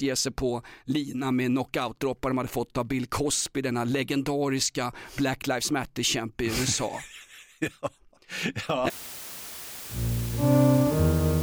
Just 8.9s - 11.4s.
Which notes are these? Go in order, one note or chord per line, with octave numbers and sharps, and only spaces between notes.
A#1
C3 D4
E2 D#3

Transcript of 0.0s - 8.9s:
ge sig på lina med knockoutdroppar de hade fått av Bill Cosby, denna legendariska Black Lives Matter-kämpe i USA. Ja. Nej,